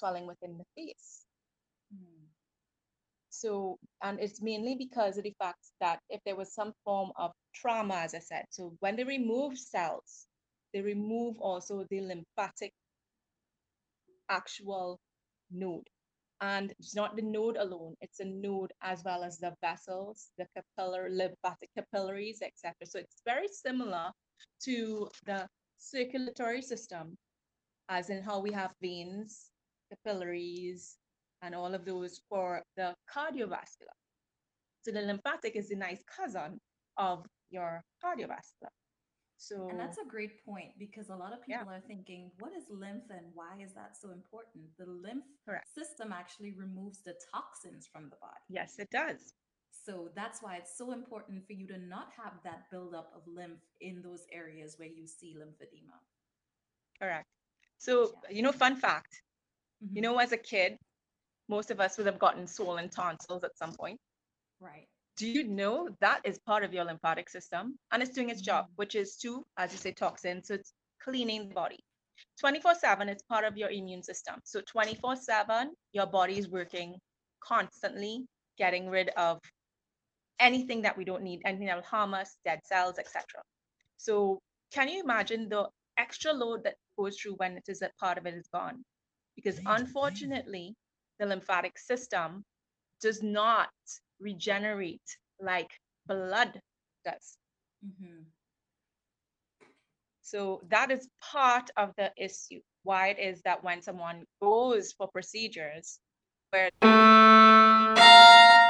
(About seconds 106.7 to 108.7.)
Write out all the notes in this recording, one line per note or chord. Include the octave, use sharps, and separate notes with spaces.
A3
F5 A#5